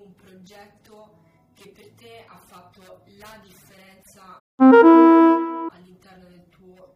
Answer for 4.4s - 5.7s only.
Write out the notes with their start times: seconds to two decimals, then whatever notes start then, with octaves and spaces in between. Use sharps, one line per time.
4.61 C4
4.72 A#4
4.83 E4